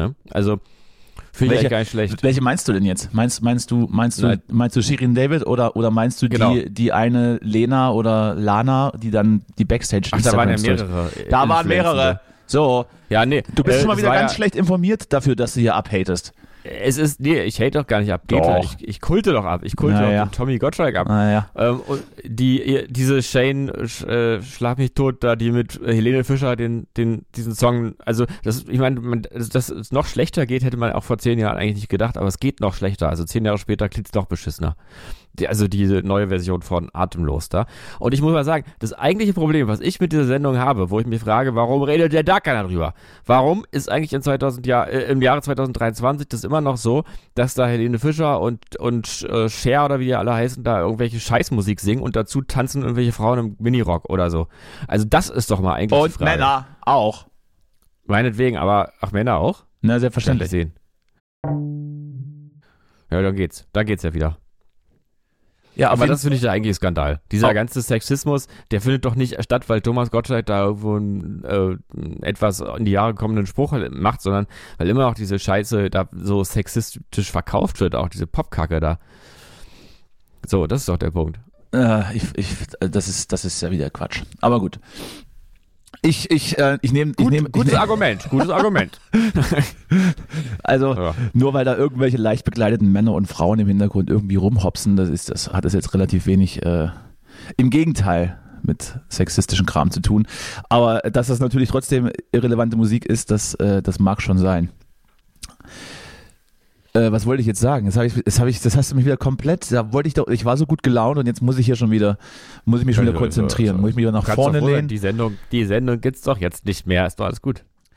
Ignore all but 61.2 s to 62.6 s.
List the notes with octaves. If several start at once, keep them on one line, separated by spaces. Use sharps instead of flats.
D3
C3
D3